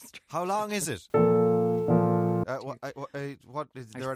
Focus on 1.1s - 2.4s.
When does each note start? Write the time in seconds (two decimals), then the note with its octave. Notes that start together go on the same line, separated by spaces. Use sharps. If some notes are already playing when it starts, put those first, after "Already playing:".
1.14 A#2 F3 A#3 A4
1.88 A#2 F3 A#3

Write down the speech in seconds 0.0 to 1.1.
straight. How long is it?